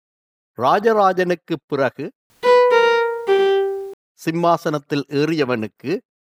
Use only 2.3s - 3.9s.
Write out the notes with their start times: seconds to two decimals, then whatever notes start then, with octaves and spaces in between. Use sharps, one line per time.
2.43 B4
2.71 A#4
3.28 G4